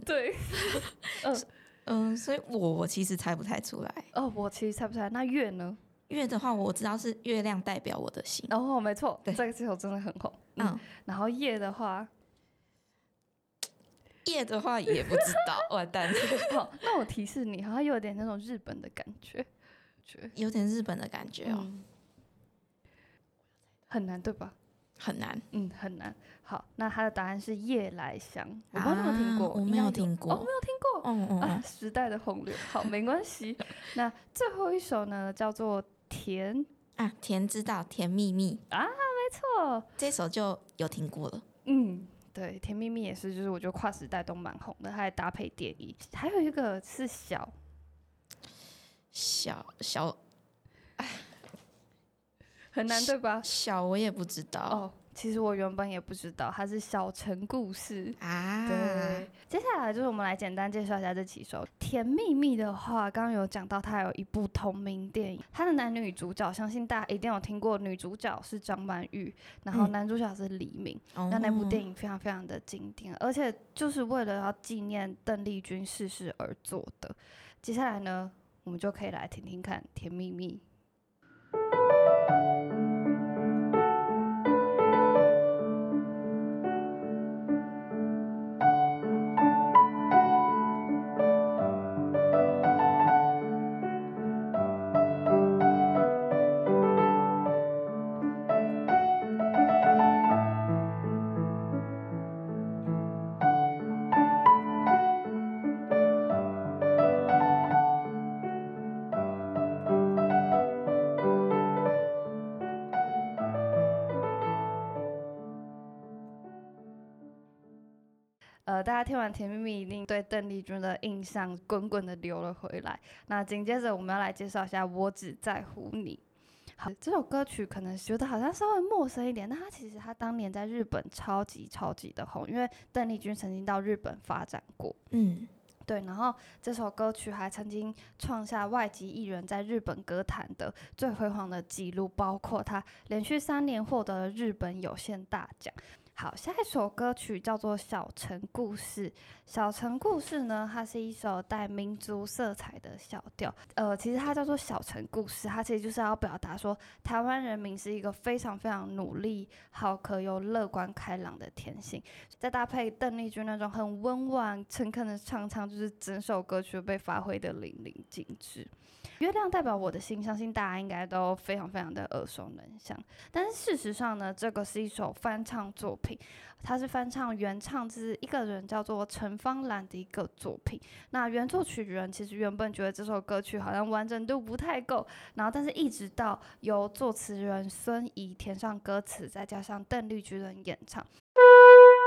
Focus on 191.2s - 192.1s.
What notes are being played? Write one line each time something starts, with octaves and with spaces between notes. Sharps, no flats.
B4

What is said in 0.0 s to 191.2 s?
对，嗯嗯，所以我我其实猜不太出来。哦，我其实猜不出来。那月呢？月的话，我知道是月亮代表我的心。哦，没错，对，这个这首真的很红。嗯，然后夜的话，夜的话也不知道，完蛋。好，那我提示你，好像有点那种日本的感觉。有点日本的感觉哦，很难对吧？很难，嗯，很难。好，那他的答案是夜来香，我没有听过，我没有听过，我没有听过。嗯嗯啊，时代的洪流，好，没关系。那最后一首呢，叫做甜啊，甜知道，甜蜜蜜啊，没错，这首就有听过了。嗯，对，甜蜜蜜也是，就是我觉得跨时代都蛮红的，它还搭配电影。还有一个是小。小小，很难对吧？小我也不知道哦。其实我原本也不知道，它是小城故事啊。对，接下来来就是我们来简单介绍一下这几首《甜蜜蜜》的话，刚刚有讲到它有一部同名电影，它的男女主角相信大家一定有听过，女主角是张曼玉，然后男主角是黎明。那那部电影非常非常的经典，而且就是为了要纪念邓丽君逝世而做的。接下来呢，我们就可以来听听看《甜蜜蜜》。听完《甜蜜蜜》，一定对邓丽君的印象滚滚的流了回来。那紧接着我们要来介绍一下《我只在乎你》。好，这首歌曲可能觉得好像稍微陌生一点，但它其实它当年在日本超级超级的红，因为邓丽君曾经到日本发展过。嗯，对。然后这首歌曲还曾经创下外籍艺人在日本歌坛的最辉煌的纪录，包括他连续三年获得了日本有线大奖。好，下一首歌曲叫做《小城故事》。小城故事呢，它是一首带民族色彩的小调。呃，其实它叫做小城故事，它其实就是要表达说，台湾人民是一个非常非常努力、好客又乐观开朗的天性。再搭配邓丽君那种很温婉、诚恳的唱腔，就是整首歌曲被发挥的淋漓尽致。月亮代表我的心，相信大家应该都非常非常的耳熟能详。但是事实上呢，这个是一首翻唱作品，它是翻唱原唱是一个人叫做陈芳兰的一个作品。那原作曲人其实原本觉得这首歌曲好像完整度不太够，然后但是一直到由作词人孙怡填上歌词，再加上邓丽君的演唱，